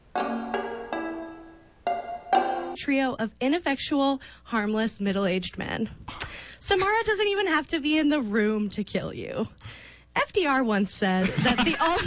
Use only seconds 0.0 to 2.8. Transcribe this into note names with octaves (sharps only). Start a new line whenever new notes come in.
A#3 C#4 F#4
G#4 A#4
E4
F5
C4 F4 G5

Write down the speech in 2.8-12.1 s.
trio of ineffectual, harmless, middle-aged men. Samara doesn't even have to be in the room to kill you. FDR once said that the